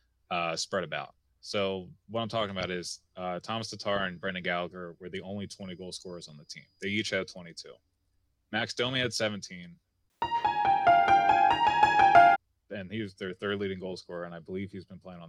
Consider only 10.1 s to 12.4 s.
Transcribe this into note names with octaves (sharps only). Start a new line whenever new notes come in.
A#5
G#5
G5
F5
G5
G#5
A#5
G#5
G#5
G5
F5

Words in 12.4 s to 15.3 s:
and he was their third leading goal scorer, and I believe he's been playing on